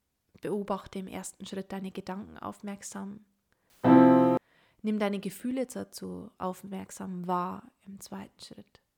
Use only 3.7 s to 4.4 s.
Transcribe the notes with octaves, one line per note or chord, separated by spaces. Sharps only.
C3 F3 C4 E4